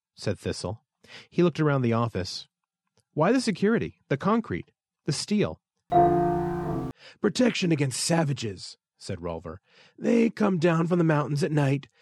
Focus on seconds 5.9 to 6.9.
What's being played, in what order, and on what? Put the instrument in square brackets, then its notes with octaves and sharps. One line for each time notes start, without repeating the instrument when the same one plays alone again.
[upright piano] E2 D3 F3 [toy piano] F5
[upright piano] D2 C3 E3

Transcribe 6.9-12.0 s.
Protection against savages, said Rolver. They come down from the mountains at night,